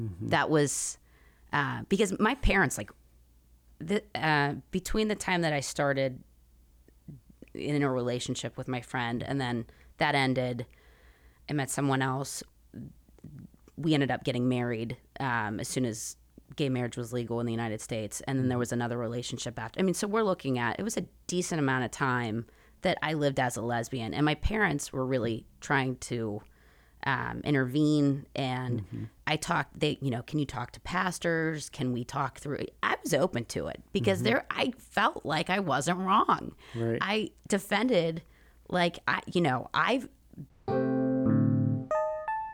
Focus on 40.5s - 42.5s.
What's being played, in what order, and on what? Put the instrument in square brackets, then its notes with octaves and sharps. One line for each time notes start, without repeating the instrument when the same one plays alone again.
[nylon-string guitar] C3 A3 C4 [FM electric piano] G4
[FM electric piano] A2 D3
D#5 A5
A5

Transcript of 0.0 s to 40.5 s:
That was uh, because my parents, like, the, uh, between the time that I started in a relationship with my friend and then that ended, I met someone else we ended up getting married um, as soon as gay marriage was legal in the United States. And then there was another relationship after. I mean, so we're looking at it was a decent amount of time that I lived as a lesbian. And my parents were really trying to um, intervene. And mm-hmm. I talked, they, you know, can you talk to pastors? Can we talk through? I was open to it because mm-hmm. there, I felt like I wasn't wrong. Right. I defended, like, I, you know, I've,